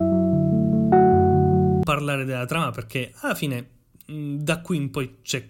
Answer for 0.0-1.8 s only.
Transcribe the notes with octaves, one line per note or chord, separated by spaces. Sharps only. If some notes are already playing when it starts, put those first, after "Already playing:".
Already playing: F#2 F#3 E4 E5
F#3
D3
A3
A3
F#3 F#4 F#5
F#2
D3
F#3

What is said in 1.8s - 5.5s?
parlare della trama, perché alla fine mh, da qui in poi c'è